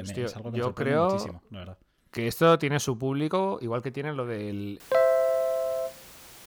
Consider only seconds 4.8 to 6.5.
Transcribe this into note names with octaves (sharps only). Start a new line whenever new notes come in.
C5 E5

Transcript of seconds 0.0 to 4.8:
me- es algo que me yo creo- muchísimo, la verdad. Que esto tiene su público, igual que tiene lo del